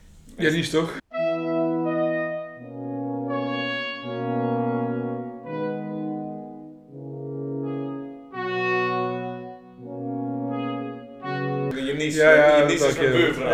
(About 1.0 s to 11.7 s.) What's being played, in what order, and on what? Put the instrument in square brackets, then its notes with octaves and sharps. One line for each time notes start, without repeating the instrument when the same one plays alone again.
[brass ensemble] E3 B3 E5
D#5
B2 A#3 C#4
C#5
B2 A#3 C#4
D#3 G#3 B3 B4
C#3 E3 A#3 C#4
G#4
B2 F#3 B3 F#4
B2 A#3 C#4
G#4
C#3 F#3 B3 F#4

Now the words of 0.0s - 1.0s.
Janice toch?